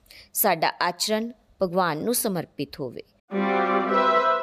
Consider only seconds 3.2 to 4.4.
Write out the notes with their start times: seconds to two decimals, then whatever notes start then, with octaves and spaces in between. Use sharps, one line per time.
3.32 G3 C4 F4 F#4 D5
3.88 B4 C5 E5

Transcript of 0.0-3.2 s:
ਸਾਡਾ ਆਚਰਣ ਭਗਵਾਨ ਨੂੰ ਸਮਰਪਿਤ ਹੋਵੇ।